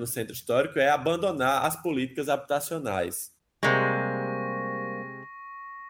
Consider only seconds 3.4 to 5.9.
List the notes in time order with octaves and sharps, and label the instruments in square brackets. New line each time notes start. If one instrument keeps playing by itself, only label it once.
[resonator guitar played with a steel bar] C3 G#3 [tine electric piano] G3 A#3 C5 [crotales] C#6 A#6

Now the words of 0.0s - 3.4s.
no centro histórico é abandonar as políticas habitacionais.